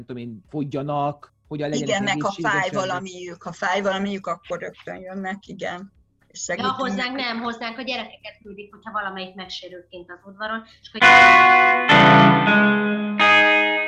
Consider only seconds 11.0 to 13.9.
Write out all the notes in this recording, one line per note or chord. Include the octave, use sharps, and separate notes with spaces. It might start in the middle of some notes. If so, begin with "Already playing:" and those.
B3 F4 F#4
C#3 E3 G3 B3 D4 A4
G#3
D#4 G#4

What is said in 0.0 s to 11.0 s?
tudom én, fogjanak, hogyan legyen Igen, meg ha fáj valamiük, ha fáj valamiük, akkor rögtön jönnek, igen. Ja, hozzánk nem, hozzánk a gyerekeket küldik, hogyha valamelyik megsérült kint az udvaron, és akkor